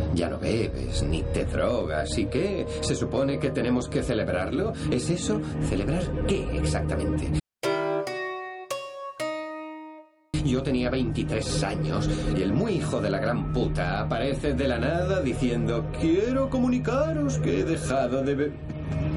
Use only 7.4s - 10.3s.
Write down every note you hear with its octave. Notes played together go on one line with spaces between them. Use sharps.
D#3 G3 E4
F#4
C#5
D#4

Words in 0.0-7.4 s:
Ya no bebes, ni te drogas. ¿Y qué? ¿Se supone que tenemos que celebrarlo? ¿Es eso? ¿Celebrar qué exactamente?